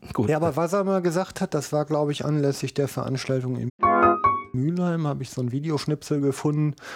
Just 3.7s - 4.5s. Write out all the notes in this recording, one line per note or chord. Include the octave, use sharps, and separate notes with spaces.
G#3 B3 F4 C#6
D#6
C#6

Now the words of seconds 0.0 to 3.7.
gut. Ja, aber was er mal gesagt hat, das war, glaube ich, anlässlich der Veranstaltung in